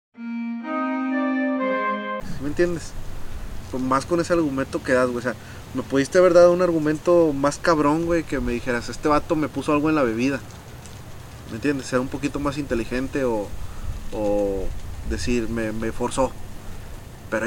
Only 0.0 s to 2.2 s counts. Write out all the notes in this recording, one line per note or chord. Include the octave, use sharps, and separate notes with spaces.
A#3
C4 D#4
D5
G#3 C5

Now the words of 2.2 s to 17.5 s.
¿Sí ¿Me entiendes? Con, más con ese argumento que das, güey. O sea, me pudiste haber dado un argumento más cabrón, güey, que me dijeras, este vato me puso algo en la bebida. ¿Me entiendes? Ser un poquito más inteligente o, o decir, me, me forzó. Pero